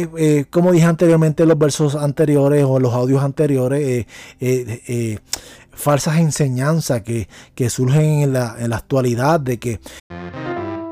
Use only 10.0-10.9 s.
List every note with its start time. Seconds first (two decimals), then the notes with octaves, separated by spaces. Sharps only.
10.10 F2
10.33 C3 D#3
10.46 F4
10.56 G2 E4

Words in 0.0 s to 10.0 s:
como dije anteriormente en los versos anteriores o los audios anteriores, falsas enseñanzas que, surgen en la, en la, actualidad de que